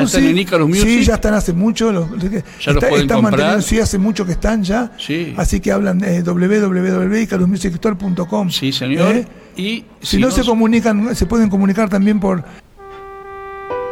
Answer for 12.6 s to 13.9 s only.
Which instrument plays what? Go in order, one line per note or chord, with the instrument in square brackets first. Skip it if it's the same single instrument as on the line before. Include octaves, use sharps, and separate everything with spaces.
[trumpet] G4
G4
[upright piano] B4